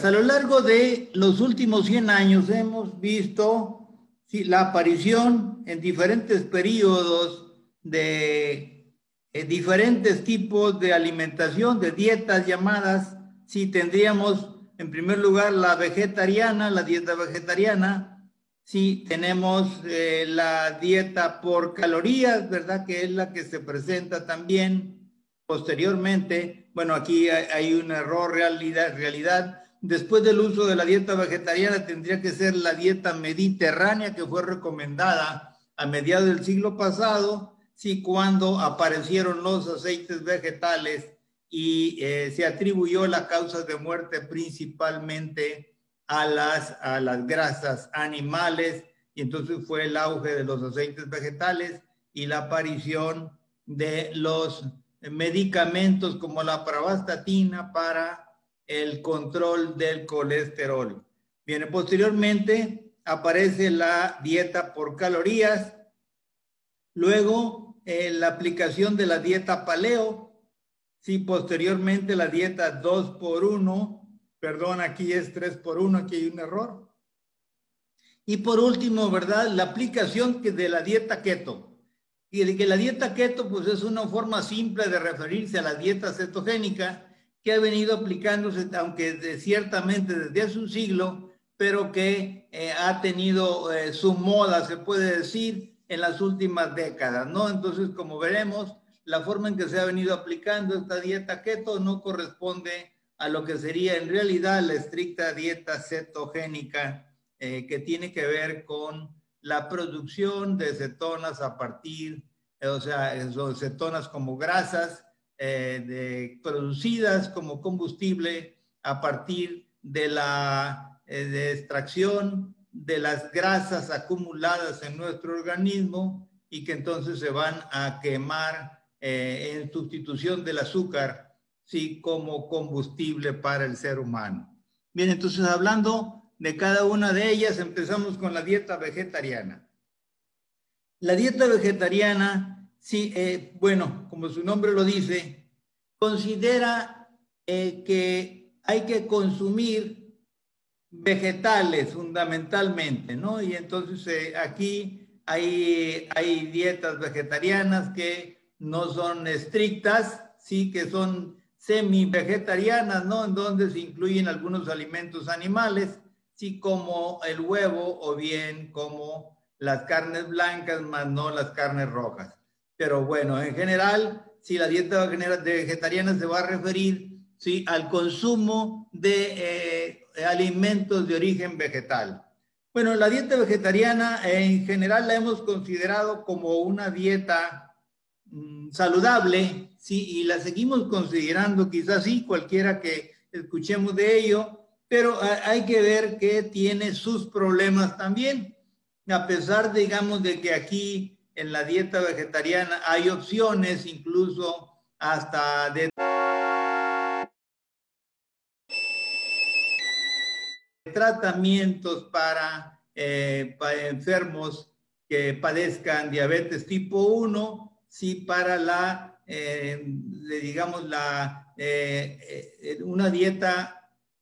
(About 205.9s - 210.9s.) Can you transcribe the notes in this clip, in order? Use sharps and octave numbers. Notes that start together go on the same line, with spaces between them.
C#4 F#4 A#4 C#5 F5 A5
E7
B6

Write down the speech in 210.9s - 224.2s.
tratamientos para, eh, enfermos que padezcan diabetes tipo 1, sí para la, eh, digamos, la, eh, una dieta